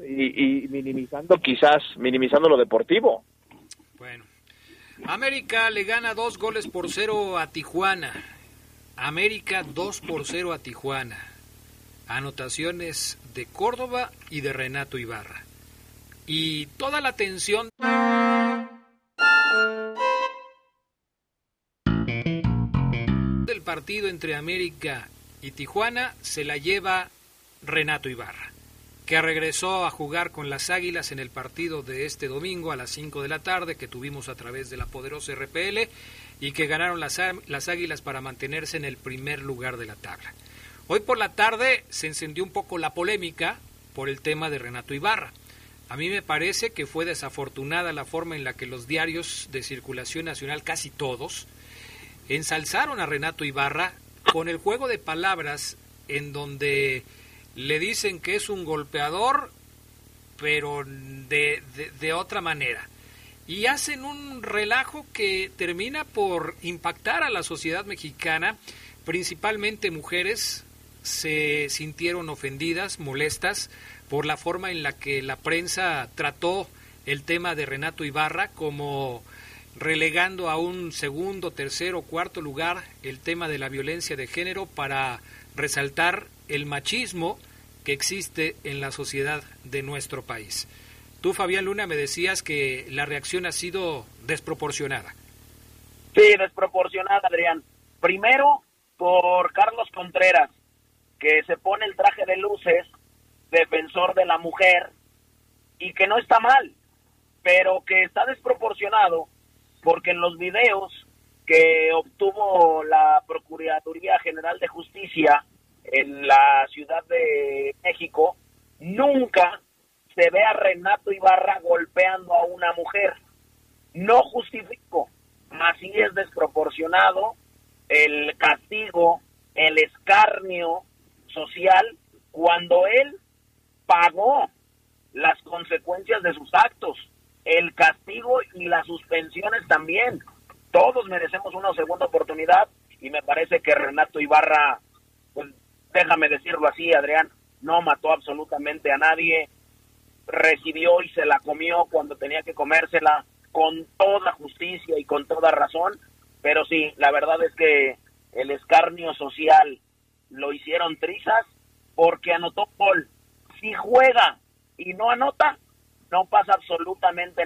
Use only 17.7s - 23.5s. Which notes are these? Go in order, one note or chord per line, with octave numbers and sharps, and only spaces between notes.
A#3 C4
A5 F6
A3
C5 B5
A1
A#2
E3
A#1
F1
A#2
C2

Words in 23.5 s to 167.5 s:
del partido entre América y Tijuana se la lleva Renato Ibarra, que regresó a jugar con las Águilas en el partido de este domingo a las 5 de la tarde que tuvimos a través de la poderosa RPL y que ganaron las, las Águilas para mantenerse en el primer lugar de la tabla. Hoy por la tarde se encendió un poco la polémica por el tema de Renato Ibarra. A mí me parece que fue desafortunada la forma en la que los diarios de circulación nacional, casi todos, ensalzaron a Renato Ibarra con el juego de palabras en donde le dicen que es un golpeador, pero de, de, otra manera. Y hacen un relajo que termina por impactar a la sociedad mexicana, principalmente mujeres se sintieron ofendidas, molestas, por la forma en la que la prensa trató el tema de Renato Ibarra como relegando a un segundo, tercero, cuarto lugar el tema de la violencia de género para resaltar el machismo que existe en la sociedad de nuestro país. Tú, Fabián Luna, me decías que la reacción ha sido desproporcionada. Sí, desproporcionada, Adrián. Primero, por Carlos Contreras, que se pone el traje de luces, defensor de la mujer, y que no está mal, pero que está desproporcionado porque en los videos que obtuvo la Procuraduría General de Justicia en la Ciudad de México, nunca se ve a Renato Ibarra golpeando a una mujer. No justifico, así es desproporcionado el castigo, el escarnio social cuando él pagó las consecuencias de sus actos, el castigo y las suspensiones también. Todos merecemos una segunda oportunidad y me parece que Renato Ibarra, pues déjame decirlo así, Adrián, no mató absolutamente a nadie, recibió y se la comió cuando tenía que comérsela con toda justicia y con toda razón, pero sí, la verdad es que el escarnio social lo hicieron trizas porque anotó gol. Si juega y no anota, no pasa absolutamente